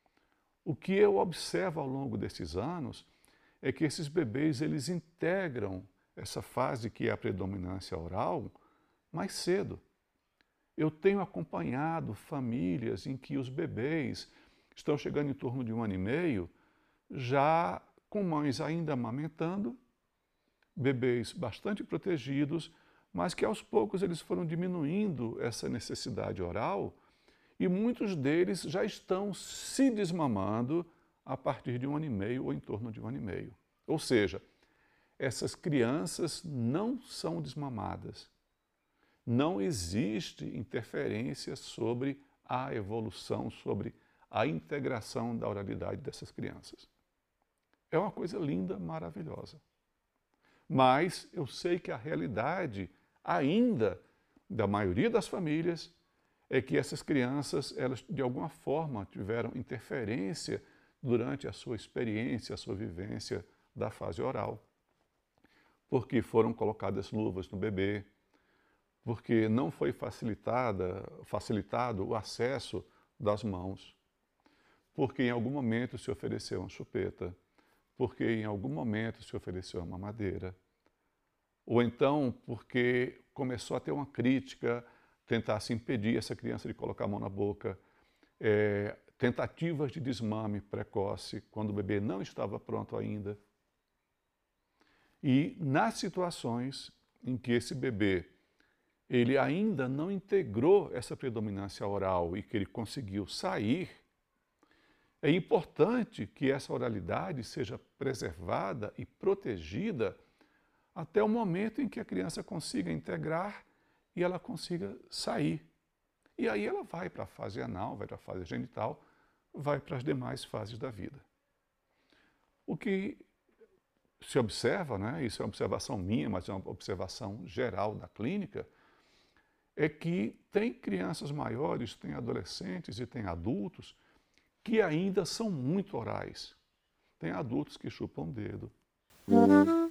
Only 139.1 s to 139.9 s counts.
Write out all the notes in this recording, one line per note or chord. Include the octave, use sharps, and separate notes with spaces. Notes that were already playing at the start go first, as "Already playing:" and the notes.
G2 A#3
D4
E4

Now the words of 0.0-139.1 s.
o que eu observo ao longo desses anos é que esses bebês eles integram essa fase que é a predominância oral mais cedo. Eu tenho acompanhado famílias em que os bebês estão chegando em torno de um ano e meio já com mães ainda amamentando, bebês bastante protegidos, mas que aos poucos eles foram diminuindo essa necessidade oral e muitos deles já estão se desmamando a partir de um ano e meio ou em torno de um ano e meio. Ou seja, essas crianças não são desmamadas. Não existe interferência sobre a evolução, sobre a integração da oralidade dessas crianças. É uma coisa linda, maravilhosa. Mas eu sei que a realidade ainda da maioria das famílias é que essas crianças, elas de alguma forma tiveram interferência durante a sua experiência, a sua vivência da fase oral. Porque foram colocadas luvas no bebê, porque não foi facilitada, facilitado o acesso das mãos, porque em algum momento se ofereceu uma chupeta, porque em algum momento se ofereceu uma madeira, ou então porque começou a ter uma crítica, tentasse impedir essa criança de colocar a mão na boca, é, tentativas de desmame precoce, quando o bebê não estava pronto ainda. E nas situações em que esse bebê ele ainda não integrou essa predominância oral e que ele conseguiu sair é importante que essa oralidade seja preservada e protegida até o momento em que a criança consiga integrar e ela consiga sair. E aí ela vai para a fase anal, vai para a fase genital, vai para as demais fases da vida. O que se observa, né, isso é uma observação minha, mas é uma observação geral da clínica, é que tem crianças maiores, tem adolescentes e tem adultos que ainda são muito orais. Tem adultos que chupam dedo,